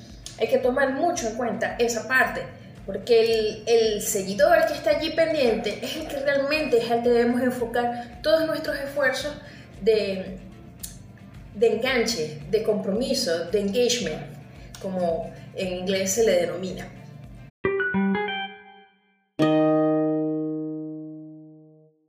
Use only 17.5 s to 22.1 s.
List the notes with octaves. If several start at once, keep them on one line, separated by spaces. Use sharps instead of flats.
G4
F#6
G3
G#4
G5
D#3 D#5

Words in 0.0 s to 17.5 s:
hay que tomar mucho en cuenta esa parte, porque el, seguidor que está allí pendiente es el que realmente es el que debemos enfocar todos nuestros esfuerzos de, de enganche, de compromiso, de engagement, como en inglés se le denomina.